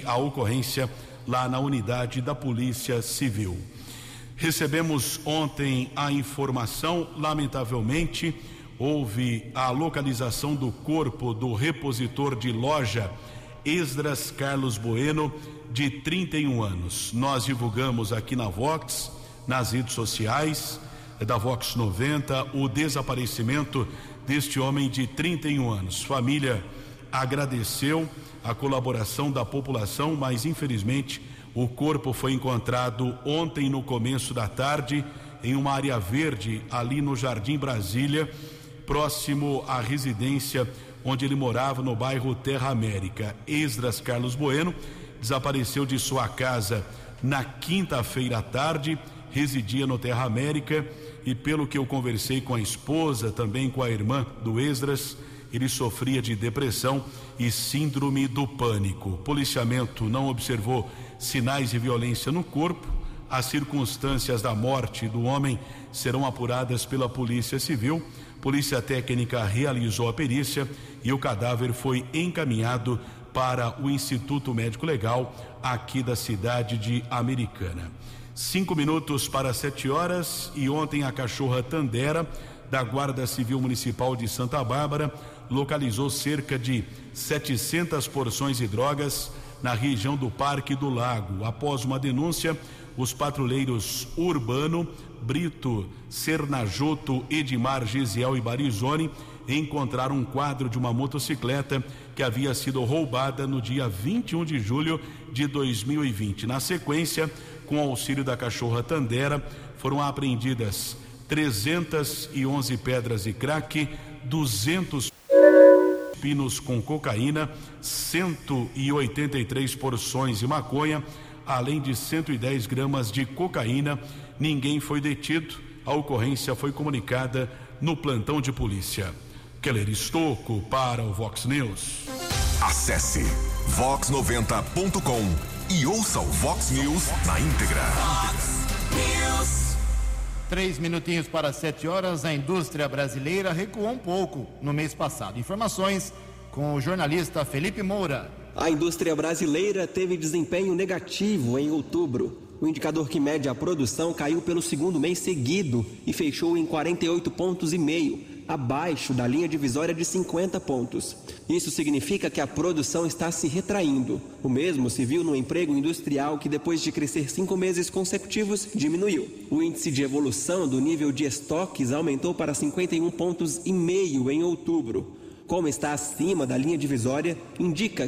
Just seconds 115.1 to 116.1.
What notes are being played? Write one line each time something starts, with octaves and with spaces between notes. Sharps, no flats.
D#4 F#4 B4 C#5
D5
C#5